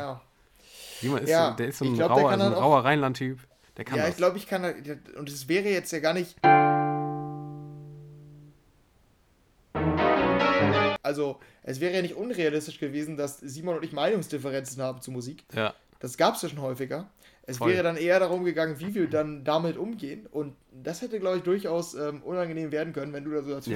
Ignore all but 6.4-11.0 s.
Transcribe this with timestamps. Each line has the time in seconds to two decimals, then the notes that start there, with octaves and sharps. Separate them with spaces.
6.44 D3 F4 G5
9.75 E2 D#3 A3
9.97 G3 A3 B3 D#4 F4
10.16 C2 F#3 B3 C#4
10.39 C#4 D4 A#4 C#5 E5 G#5
10.59 G#2 D3 G3
10.72 D4 G#4 D5 D#5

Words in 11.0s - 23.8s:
Also, es wäre ja nicht unrealistisch gewesen, dass Simon und ich Meinungsdifferenzen haben zu Musik. Ja. Das gab es ja schon häufiger. Es Voll. wäre dann eher darum gegangen, wie wir dann damit umgehen. Und das hätte, glaube ich, durchaus ähm, unangenehm werden können, wenn du da so dazwischen